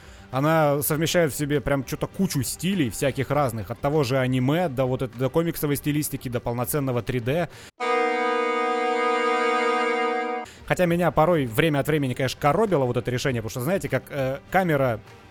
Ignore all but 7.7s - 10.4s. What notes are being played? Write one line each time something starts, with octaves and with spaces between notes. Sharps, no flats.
A#3 B3 D#4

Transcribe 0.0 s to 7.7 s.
Она совмещает в себе прям что-то кучу стилей всяких разных. От того же аниме до вот это, до комиксовой стилистики, до полноценного 3D.